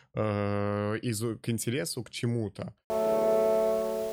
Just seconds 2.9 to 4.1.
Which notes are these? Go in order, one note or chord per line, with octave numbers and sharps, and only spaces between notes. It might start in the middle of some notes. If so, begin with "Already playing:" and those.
Already playing: F#3 A3
E2 D3